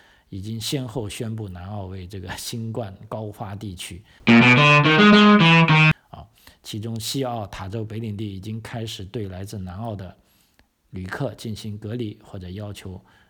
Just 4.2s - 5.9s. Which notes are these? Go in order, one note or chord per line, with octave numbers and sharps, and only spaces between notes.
A#2
B2
D3
D#3
G#3
G#3
E3
D#3